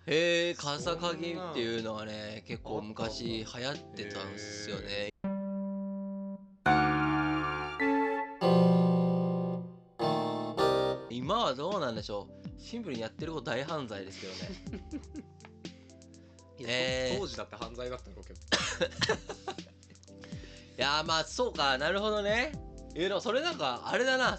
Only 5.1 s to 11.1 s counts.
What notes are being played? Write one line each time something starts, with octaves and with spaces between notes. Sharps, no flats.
G3
D2 D#4 F#5 D6 F6
C#4 A4 A5 B6
B2 F3 G3
A#2 D#3 A3
C2 D4 G4 A#4 D#5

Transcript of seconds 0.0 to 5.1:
へえ傘鍵っていうのはね結構昔流行ってたんですよね。